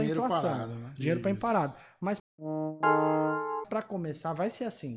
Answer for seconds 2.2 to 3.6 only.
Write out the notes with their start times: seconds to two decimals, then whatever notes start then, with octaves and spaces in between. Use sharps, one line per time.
2.41 D#3
2.83 D#3 G#4 A4 F5 G#5 C6 F6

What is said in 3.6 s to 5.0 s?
para começar, vai ser assim,